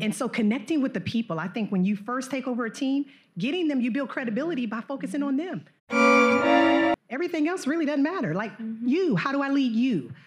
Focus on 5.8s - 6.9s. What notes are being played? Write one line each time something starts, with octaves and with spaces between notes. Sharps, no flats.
A#3 C#4 B4 C#5 D6 F6
C#4 E4 D5 F5 A#5